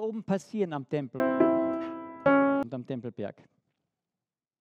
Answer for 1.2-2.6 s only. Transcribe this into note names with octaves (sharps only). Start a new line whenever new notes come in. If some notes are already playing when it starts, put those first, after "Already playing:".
Already playing: C4 E4
E4
C#4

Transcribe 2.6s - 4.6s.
und am Tempelberg,